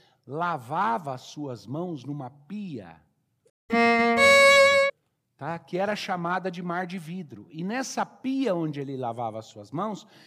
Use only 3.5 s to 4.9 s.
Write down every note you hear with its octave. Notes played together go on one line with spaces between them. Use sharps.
A#3
C#5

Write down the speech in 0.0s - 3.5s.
lavava as suas mãos numa pia,